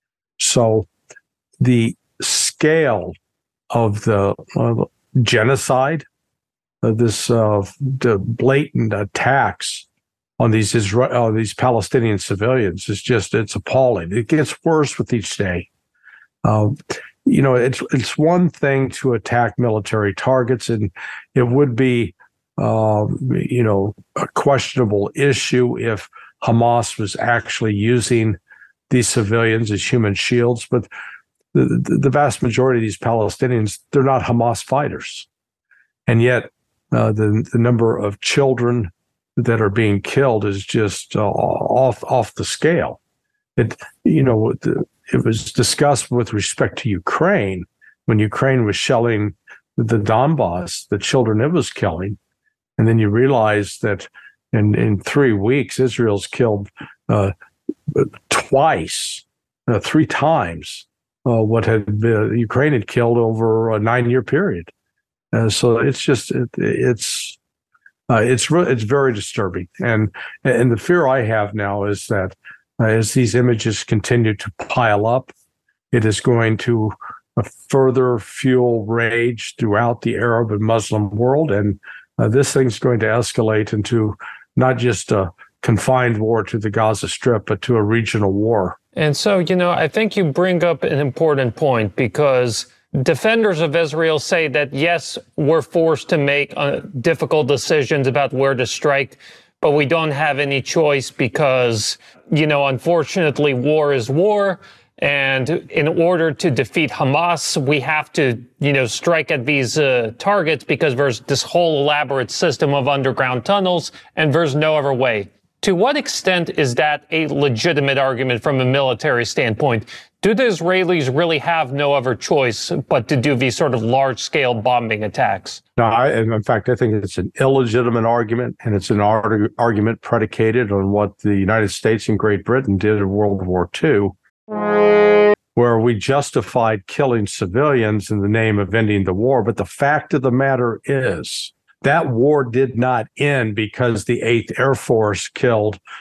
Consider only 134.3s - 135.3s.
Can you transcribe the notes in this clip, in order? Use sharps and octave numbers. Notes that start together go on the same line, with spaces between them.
G#2 F3 G#3